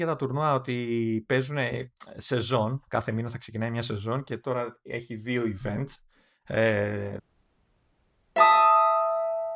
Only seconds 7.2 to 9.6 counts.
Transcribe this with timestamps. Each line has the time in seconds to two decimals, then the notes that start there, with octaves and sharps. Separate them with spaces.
8.36 E5 A5 D#6